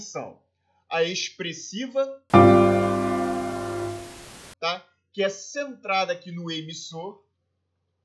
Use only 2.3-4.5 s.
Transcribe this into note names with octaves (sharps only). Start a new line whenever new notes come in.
G#1 G3 F4 D6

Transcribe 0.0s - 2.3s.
são a expressiva,